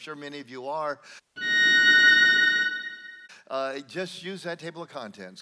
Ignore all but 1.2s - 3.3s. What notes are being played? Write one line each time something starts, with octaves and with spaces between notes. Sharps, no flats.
F#6 A#6